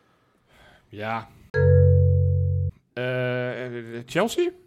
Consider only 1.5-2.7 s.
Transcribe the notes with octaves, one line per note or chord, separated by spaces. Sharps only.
F#2 C#3 A4 B4 G#6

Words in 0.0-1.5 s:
Ja.